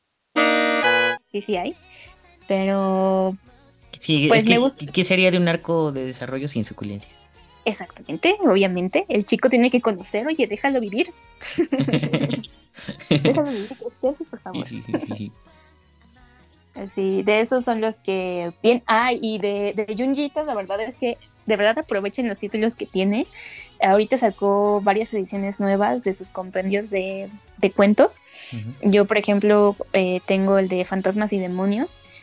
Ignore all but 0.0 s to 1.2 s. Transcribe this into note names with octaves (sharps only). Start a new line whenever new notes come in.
A#3 D4 D#4
A#2 B4 G#5